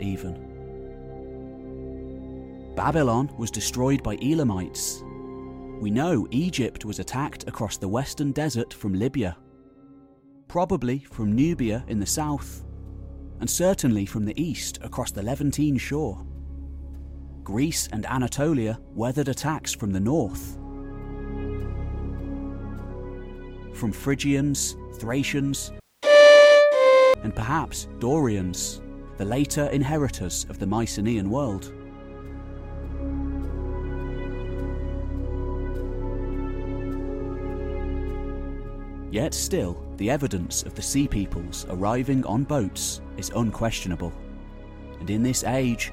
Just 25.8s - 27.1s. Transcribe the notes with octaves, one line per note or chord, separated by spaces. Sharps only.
D5
C5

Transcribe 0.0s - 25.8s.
even. Babylon was destroyed by Elamites. We know Egypt was attacked across the western desert from Libya, probably from Nubia in the south, and certainly from the east across the Levantine shore. Greece and Anatolia weathered attacks from the north. From Phrygians, Thracians,